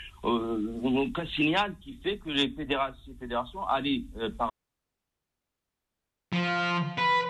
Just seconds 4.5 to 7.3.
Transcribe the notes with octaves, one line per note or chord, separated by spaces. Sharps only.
F3
B4